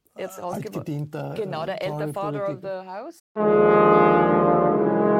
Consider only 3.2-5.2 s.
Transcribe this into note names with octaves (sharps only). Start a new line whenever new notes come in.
D#2 D3 F3 G#3
F#2 C#3 E3 G#3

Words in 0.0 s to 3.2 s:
jetzt rausgeworden. Genau, der ältere Father of the House.